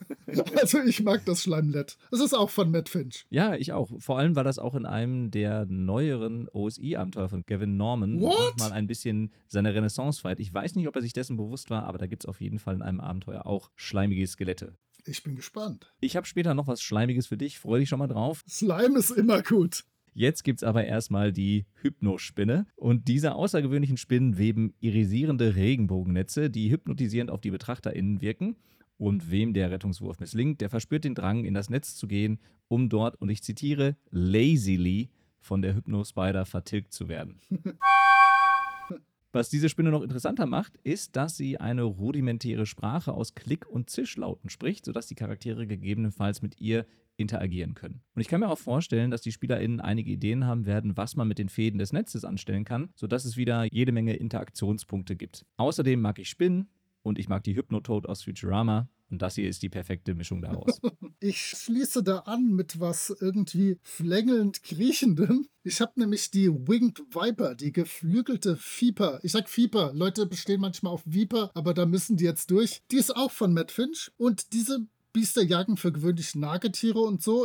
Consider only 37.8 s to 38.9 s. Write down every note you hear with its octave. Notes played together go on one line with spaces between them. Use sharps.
G5 C#6 G6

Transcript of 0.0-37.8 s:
Also ich mag das Schleimlett. Das ist auch von Matt Finch. Ja, ich auch. Vor allem war das auch in einem der neueren OSI-Abenteuer von Gavin Norman What? mal ein bisschen seine Renaissance feiert. Ich weiß nicht, ob er sich dessen bewusst war, aber da gibt es auf jeden Fall in einem Abenteuer auch schleimige Skelette. Ich bin gespannt. Ich habe später noch was Schleimiges für dich. Freue dich schon mal drauf. Slime ist immer gut. Jetzt gibt es aber erstmal die Hypnospinne. Und diese außergewöhnlichen Spinnen weben irisierende Regenbogennetze, die hypnotisierend auf die BetrachterInnen wirken. Und wem der Rettungswurf misslingt, der verspürt den Drang, in das Netz zu gehen, um dort, und ich zitiere, lazily von der Hypnospider vertilgt zu werden.